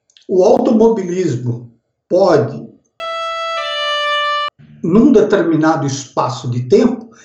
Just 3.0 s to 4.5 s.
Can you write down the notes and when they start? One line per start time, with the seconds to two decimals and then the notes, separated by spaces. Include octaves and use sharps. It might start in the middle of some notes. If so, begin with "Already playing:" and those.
Already playing: E5
3.58 D5